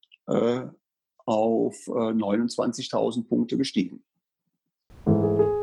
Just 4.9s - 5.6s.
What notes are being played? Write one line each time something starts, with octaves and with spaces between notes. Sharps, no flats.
G#2 E3 A3
G#4
G#4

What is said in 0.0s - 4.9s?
äh, auf äh, 29.000 Punkte gestiegen.